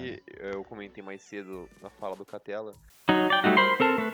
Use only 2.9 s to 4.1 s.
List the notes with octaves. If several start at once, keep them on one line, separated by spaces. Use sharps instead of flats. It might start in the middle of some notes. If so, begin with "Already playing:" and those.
F#3 D#4
D5 G5
F#3 G3 A3 D#4 F#4
A#4 C5 B5 C6
C4 A4 A#4 A5
A3 B4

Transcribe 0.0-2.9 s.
né? que eu comentei mais cedo na fala do Catela